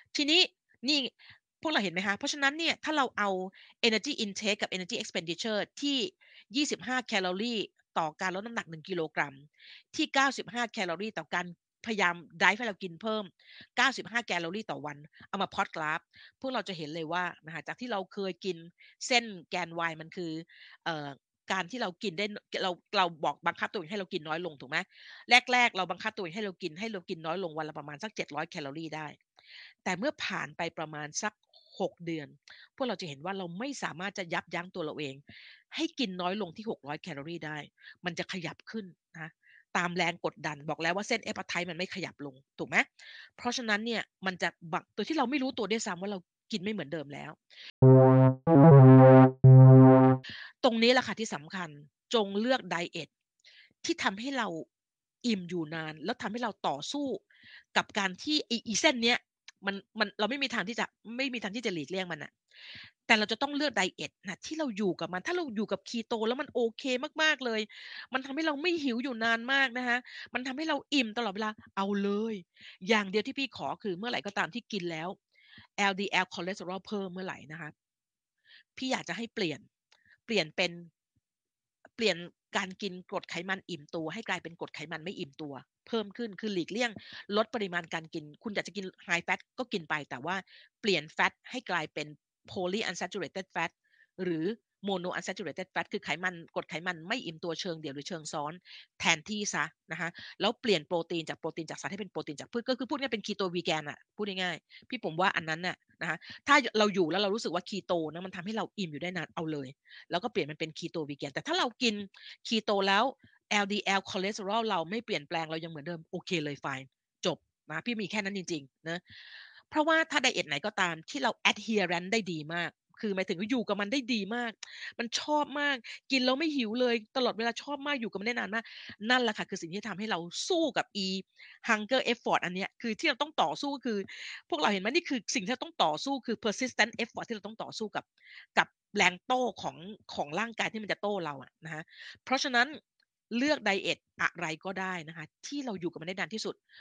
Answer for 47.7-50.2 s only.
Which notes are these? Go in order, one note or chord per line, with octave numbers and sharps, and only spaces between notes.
C3
E3
C#3
E3
C#3
C3
C3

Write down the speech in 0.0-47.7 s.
ทีนี้นี่พวกเราเห็นไหมคะ เพราะฉะนั้นเนี่ย ถ้าเราเอา energy intake กับ energy expenditure ที่ 25 แคลอรี่ ต่อการลดน้ำหนัก 1 กิโลกรัม ที่ 95 แคลอรี่ต่อการ พยายามได้ให้เรากินเพิ่ม 95 แคลอรี่ต่อวัน เอามาพอดกราฟพวกเราจะเห็นเลยว่านะคะจากที่เราเคยกิน เส้นแกน y มันคือ เอ่อการที่เรากินได้เราเราบอกบังคับตัวเองให้เรากินน้อยลงถูกไหม แรก ๆ เราบังคับตัวเองให้เรากินให้เรากินน้อยลงวันละประมาณสัก 700 แคลอรี่ได้ แต่เมื่อผ่านไปประมาณสัก 6 เดือน พวกเราจะเห็นว่าเราไม่สามารถจะยับยั้งตัวเราเอง ให้กินน้อยลงที่ 600 แคลอรี่ได้ มันจะขยับขึ้นนะตามแรงกดดันบอกแล้วว่าเส้นเอปไทมันไม่ขยับลงถูกไหมเพราะฉะนั้นเนี่ยมันจะบักตัวที่เราไม่รู้ตัวด้วยซ้ำว่าเรากินไม่เหมือนเดิมแล้ว